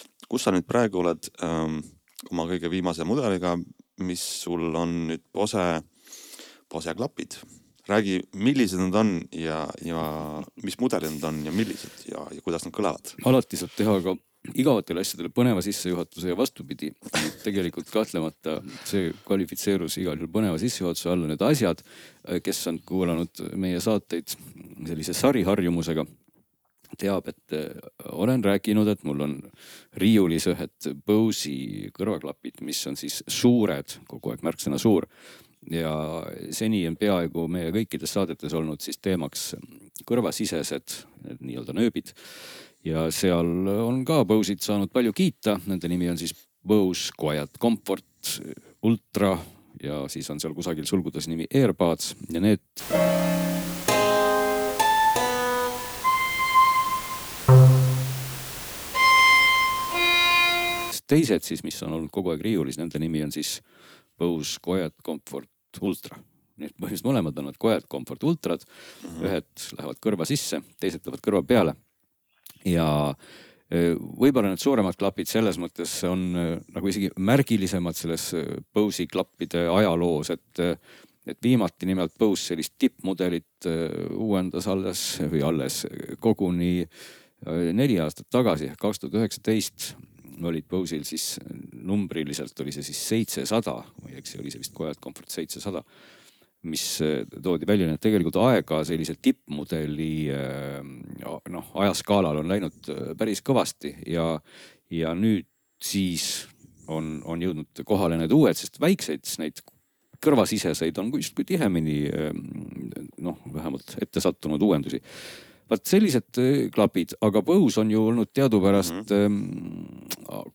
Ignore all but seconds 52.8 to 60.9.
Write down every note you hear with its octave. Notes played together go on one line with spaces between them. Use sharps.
F3 C#4 D#4 E5
G#3 C4
A5
B3
C6
C3
C6
F4